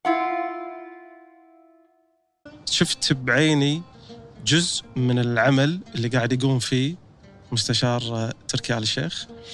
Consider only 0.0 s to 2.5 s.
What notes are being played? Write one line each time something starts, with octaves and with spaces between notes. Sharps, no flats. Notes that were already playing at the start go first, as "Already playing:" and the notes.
E4 F4 F#5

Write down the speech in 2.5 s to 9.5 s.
شفت بعيني جزء من العمل اللي قاعد يقوم فيه مستشار تركي آل الشيخ.